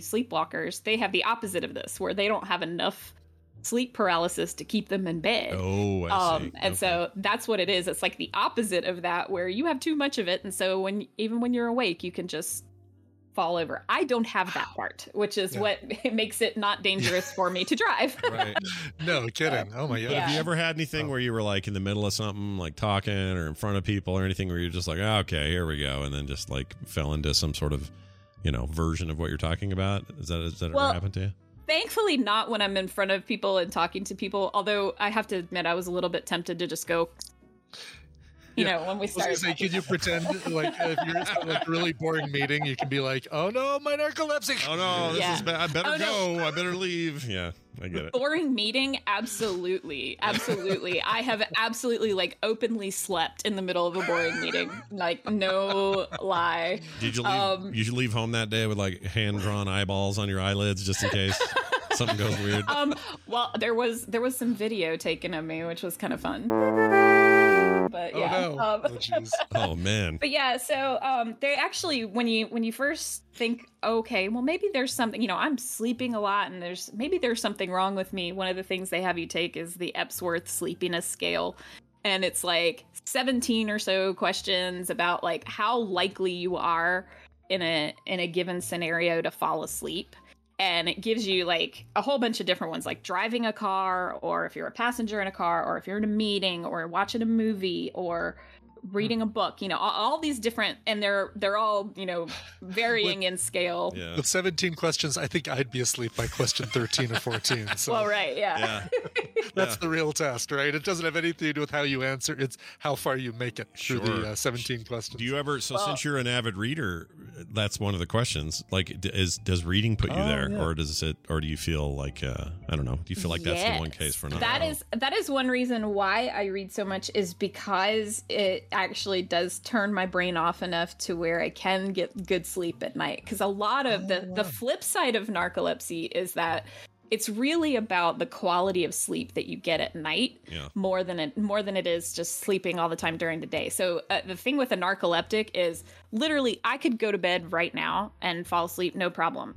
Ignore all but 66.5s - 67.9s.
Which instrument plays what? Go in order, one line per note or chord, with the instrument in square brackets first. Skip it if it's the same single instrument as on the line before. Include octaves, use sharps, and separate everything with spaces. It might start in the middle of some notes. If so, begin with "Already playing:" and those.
Already playing: [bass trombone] A2
[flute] C5
A4
G4
[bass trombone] F#2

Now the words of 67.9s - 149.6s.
but Oh yeah no. um, oh oh man. but yeah so um they actually when you when you first think okay well maybe there's something you know i'm sleeping a lot and there's maybe there's something wrong with me. One of the things they have you take is the Epworth sleepiness scale. And it's like 17 or so questions about like how likely you are in a in a given scenario to fall asleep. And it gives you like a whole bunch of different ones like driving a car or if you're a passenger in a car or if you're in a meeting or watching a movie or reading a book you know all, all these different and they're they're all you know varying in scale Yeah. With 17 questions, I think I'd be asleep by question 13 or 14. So well right yeah, Yeah. that's the real test, right? It doesn't have anything to do with how you answer, it's how far you make it through the uh, 17 questions. Do you ever? So Well- since you're an avid reader, that's one of the questions. Like, is does reading put you Oh, there, yeah. or does it, or do you feel like uh, I don't know? Do you feel like that's the one case for not? That is that is one reason why I read so much is because it actually does turn my brain off enough to where I can get good sleep at night. Because a lot of the the oh, flip side of narcolepsy is that it's really about the quality of sleep that you get at night Yeah. more than it more than it is just sleeping all the time during the day. So uh, the thing with a narcoleptic is literally I could go to bed right now and fall asleep no problem.